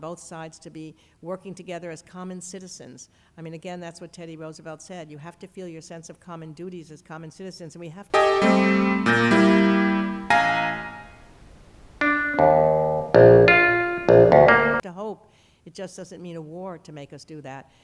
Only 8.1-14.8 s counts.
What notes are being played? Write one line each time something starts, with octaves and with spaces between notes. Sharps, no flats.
G4 A4 D#5 G5 G#5
G3 A3 C4
A#2 A#3 G6 A#6
G3 A#3 E4
A1 F5 G#5 A#5 A#6 D#7
D4
D#2
A#1
F4
A#1
D2
A#3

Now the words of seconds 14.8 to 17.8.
to hope it just doesn't mean a war to make us do that.